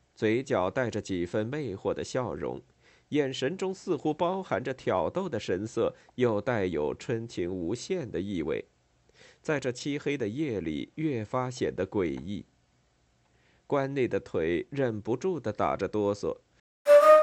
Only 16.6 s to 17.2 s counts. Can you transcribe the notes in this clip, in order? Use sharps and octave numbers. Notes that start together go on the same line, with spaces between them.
D5
D#5